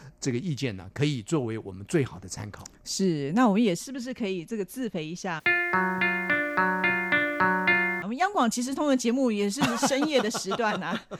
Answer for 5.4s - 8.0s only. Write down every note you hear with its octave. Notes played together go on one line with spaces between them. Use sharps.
F4
F#3
F4
D4
F#3
F4
D4
F#3
F4